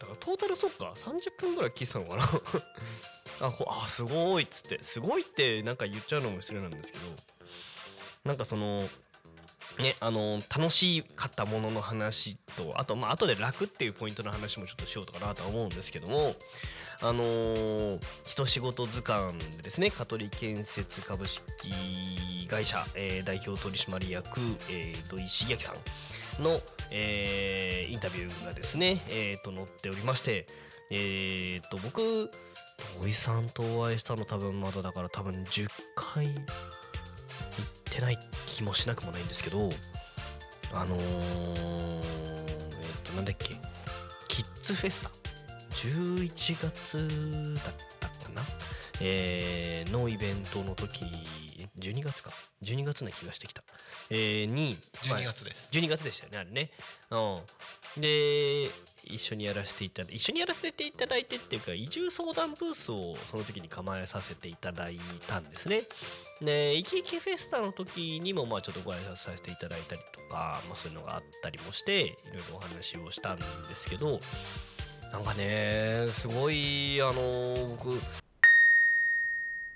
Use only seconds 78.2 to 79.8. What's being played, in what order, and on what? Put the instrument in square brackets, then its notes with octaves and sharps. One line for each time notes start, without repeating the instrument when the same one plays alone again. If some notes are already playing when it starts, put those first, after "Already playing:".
[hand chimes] A#6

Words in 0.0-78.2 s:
だからトータルそっか30分ぐらい聞いてたのかな。あほあすごいっつって。すごいってなんか言っちゃうのも失礼なんですけど。なんかそのねあの楽しかったものの話とあとまあ後で楽っていうポイントの話もちょっとしようとかなとは思うんですけどもあのー一仕事図鑑でですね。香取建設株式会社、えー代表取締役、えー土井茂明さんの、えーインタビューがですね、えーと載っておりましてえーと僕 土井さんとお会いしたの多分まだだから多分10回 ってない気もしなくもないんですけどあのー、えっとなんだっけ。キッズフェスタ。11月だったかな。えーのイベントの時 12月か。12月な気がしてきた、えーに12月です。12月でしたよねあれね。うん。で一緒にやらせていただいて一緒にやらせていただいてっていうか移住相談ブースをその時に構えさせていただいたんですね。でイキイキフェスタの時にもまあちょっとご挨拶させていただいたりとか、まあ、そういうのがあったりもしていろいろお話をしたんですけどなんかねすごいあの僕